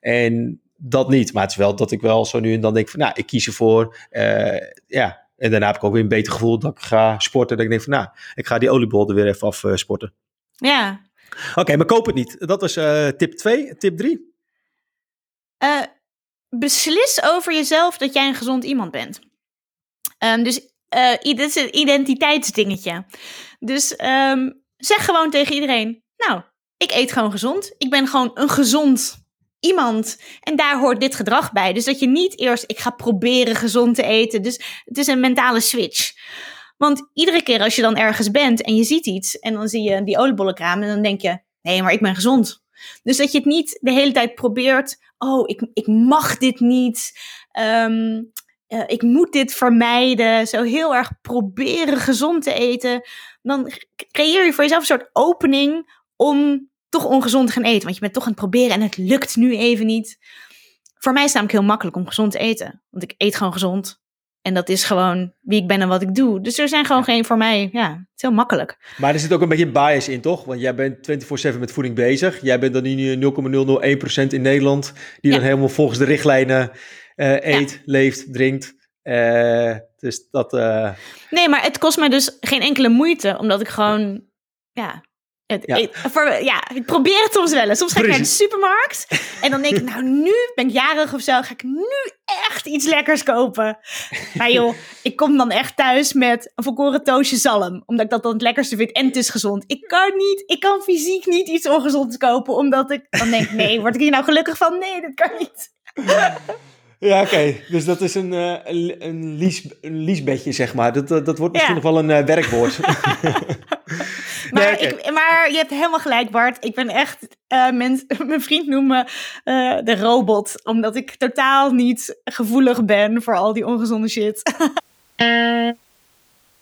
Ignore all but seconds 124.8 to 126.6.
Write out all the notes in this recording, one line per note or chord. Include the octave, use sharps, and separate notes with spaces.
A#3